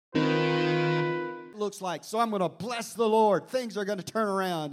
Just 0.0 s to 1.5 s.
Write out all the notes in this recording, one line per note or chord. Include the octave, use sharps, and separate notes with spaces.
D#3 C4 D#4 F4 A#4 B4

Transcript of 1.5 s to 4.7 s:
looks like. So I'm going to bless the Lord. Things are going to turn around.